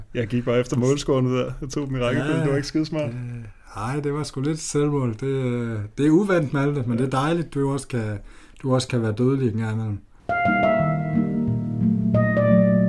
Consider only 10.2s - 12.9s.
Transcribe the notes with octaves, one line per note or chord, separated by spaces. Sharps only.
F5
G3 A#3 D#4 F5
E5
D#3
G3 A#3 D#4
A#2
F#3 A3
A#2 D#5
D5
F#3 A3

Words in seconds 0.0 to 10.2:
Jeg gik bare efter målscorene der. Jeg tog dem i rækkefølge. Ja, det var ikke skidesmart. Øh, nej, det var sgu lidt selvmål. Det, øh, det er uvandt, Malte, men ja. det er dejligt, du også kan, du også kan være dødelig en gang imellem.